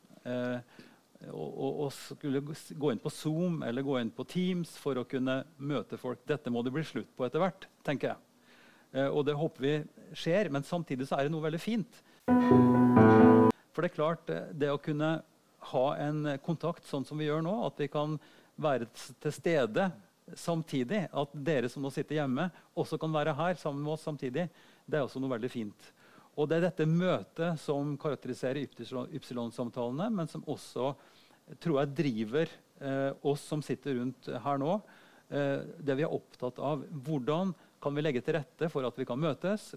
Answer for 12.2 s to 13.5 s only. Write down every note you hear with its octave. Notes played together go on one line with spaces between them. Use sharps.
B3
B2
B3
A2
B3